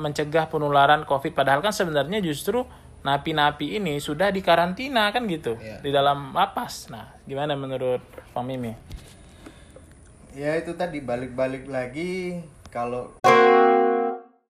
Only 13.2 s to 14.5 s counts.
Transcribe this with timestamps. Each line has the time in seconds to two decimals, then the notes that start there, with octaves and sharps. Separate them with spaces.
13.24 A#3 C4 F#4